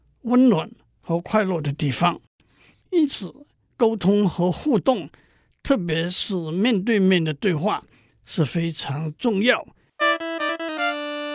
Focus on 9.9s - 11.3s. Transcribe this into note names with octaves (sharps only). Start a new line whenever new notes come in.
E4 D5
E4
D#4 D5
E4
E4
D#4
D4 F5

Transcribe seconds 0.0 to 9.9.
温暖和快乐的地方。因此，沟通和互动，特别是面对面的对话，是非常重要，